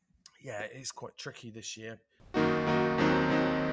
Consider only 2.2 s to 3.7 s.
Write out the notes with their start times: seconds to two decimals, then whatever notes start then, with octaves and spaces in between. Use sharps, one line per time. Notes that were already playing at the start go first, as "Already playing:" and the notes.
2.34 F#2 D#3 A#3 D#4 F#4
2.66 F#2 D#3 A#3 D#4 F#4
2.98 D#2 D#3 F#3 C4 D#4
3.30 D#2 D#3 F#3 C4 D#4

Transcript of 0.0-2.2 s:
yeah, it's quite tricky this year